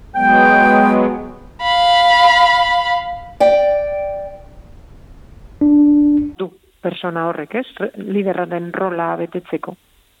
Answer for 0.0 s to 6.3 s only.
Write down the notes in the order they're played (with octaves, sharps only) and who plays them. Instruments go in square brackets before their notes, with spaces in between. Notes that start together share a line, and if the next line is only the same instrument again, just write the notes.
[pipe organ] F#3 G#3 B3 [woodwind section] G5
[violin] F5 B5
[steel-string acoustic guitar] D5 G5
[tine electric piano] D4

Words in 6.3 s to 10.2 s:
du persona horrek, ez? Re- Liderraren rola betetzeko.